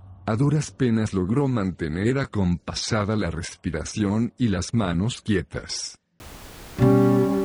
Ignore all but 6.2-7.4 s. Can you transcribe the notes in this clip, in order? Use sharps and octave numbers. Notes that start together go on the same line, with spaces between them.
B2 G3 B3 C#4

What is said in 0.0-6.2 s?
A duras penas logró mantener acompasada la respiración y las manos quietas.